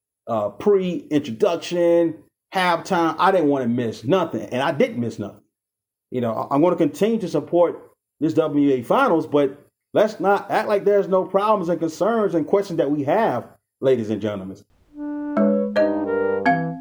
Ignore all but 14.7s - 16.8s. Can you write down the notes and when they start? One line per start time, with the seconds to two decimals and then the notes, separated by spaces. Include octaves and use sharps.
14.91 D4
15.37 G#3 B4 C#5
15.76 G2 D#4 C5 D#5
16.06 A#4
16.46 E3 C4 F5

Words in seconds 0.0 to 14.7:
uh, pre introduction, halftime. I didn't want to miss nothing, and I didn't miss nothing. You know, I'm going to continue to support this WA finals, but let's not act like there's no problems and concerns and questions that we have, ladies and gentlemen.